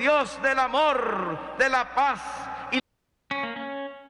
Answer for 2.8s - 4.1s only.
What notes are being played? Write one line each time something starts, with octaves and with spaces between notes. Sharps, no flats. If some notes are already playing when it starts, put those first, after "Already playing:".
C#4
A#3
C#4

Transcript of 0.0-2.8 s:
Dios del amor, de la paz y